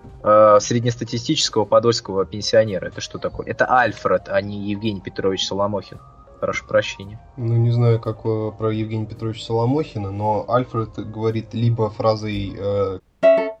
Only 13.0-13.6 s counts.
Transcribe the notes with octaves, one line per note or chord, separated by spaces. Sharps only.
C#4 E5
A4